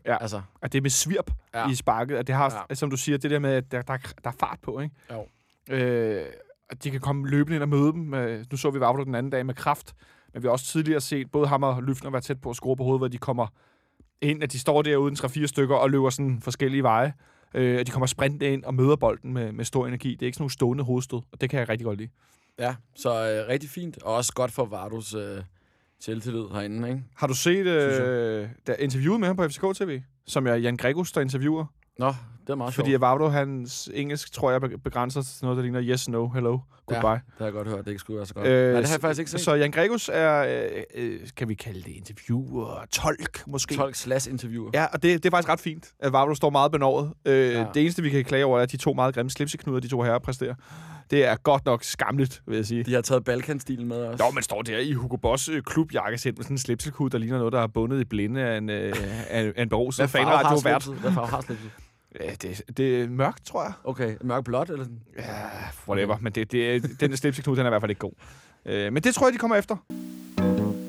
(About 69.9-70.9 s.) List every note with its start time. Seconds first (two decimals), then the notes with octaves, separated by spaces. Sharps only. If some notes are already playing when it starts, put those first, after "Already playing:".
Already playing: F#3 B3 D#4
70.38 F#2 F#3 B3 D#4 B4
70.58 G#2